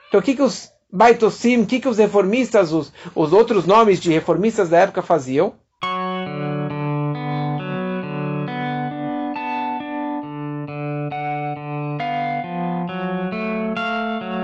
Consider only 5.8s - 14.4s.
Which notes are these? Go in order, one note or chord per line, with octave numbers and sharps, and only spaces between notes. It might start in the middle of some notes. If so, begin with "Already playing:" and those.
F#3 C#6
D3
D3
B3
F#3
D3
B3
D4
B3 A5
D4
D3
D3
D3 F#5
D3
B3 F5
F3
F#3
A3
A3 F5
F#3